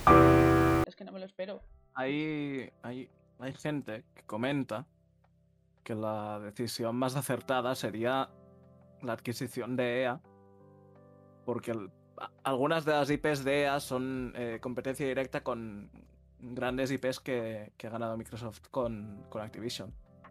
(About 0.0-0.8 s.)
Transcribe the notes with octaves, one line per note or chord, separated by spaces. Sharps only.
E2 C3 E3 D6